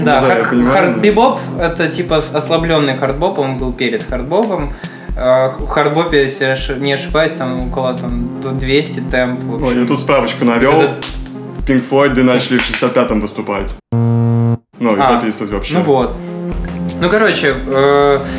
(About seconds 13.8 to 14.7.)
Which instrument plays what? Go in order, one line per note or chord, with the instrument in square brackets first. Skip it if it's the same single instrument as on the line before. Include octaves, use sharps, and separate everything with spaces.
[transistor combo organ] A#2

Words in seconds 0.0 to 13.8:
Да, ну, да хар- понимаю, хард бибоп это типа ослабленный хардбоп, он был перед хардбопом. А, в хардбопе, если я не ошибаюсь, там около там, до 200 темп. Ой, я тут справочку навел. Это... Pink Floyd начали в 65-м выступать.